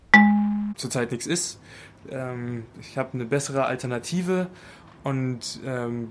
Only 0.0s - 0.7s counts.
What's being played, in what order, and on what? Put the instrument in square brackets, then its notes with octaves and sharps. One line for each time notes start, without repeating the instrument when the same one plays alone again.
[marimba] G#3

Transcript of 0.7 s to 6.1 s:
zurzeit nichts ist. Ähm, ich habe eine bessere Alternative und ähm,